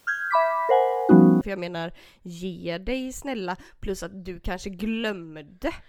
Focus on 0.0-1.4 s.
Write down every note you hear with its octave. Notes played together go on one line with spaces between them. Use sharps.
F6 G6 G#6
E5 B5 D6 B6
A#4 C5 F#5 G#5
F3 G3 B3 C#4 D#4 F#4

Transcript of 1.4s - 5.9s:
För jag menar, ge dig snälla. Plus att du kanske glömde.